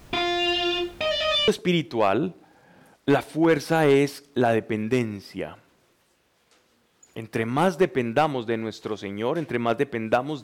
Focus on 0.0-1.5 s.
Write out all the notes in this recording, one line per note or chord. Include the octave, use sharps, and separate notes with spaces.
F4
D#5
D5
D#5
D5